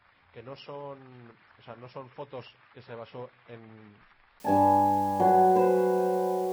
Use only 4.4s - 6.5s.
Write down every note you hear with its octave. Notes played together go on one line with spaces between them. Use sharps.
G2 G#5 A5
F#3 B4
B4 C5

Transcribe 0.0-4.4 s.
que no son o sea no son fotos que se basó en